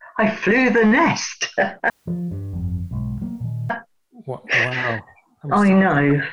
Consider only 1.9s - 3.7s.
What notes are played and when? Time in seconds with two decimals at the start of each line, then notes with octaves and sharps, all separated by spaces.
2.07 F3
2.31 G2
2.53 G1 F2
2.91 B1 G#2
3.21 F#3 A#3 B3
3.40 A#2 D#3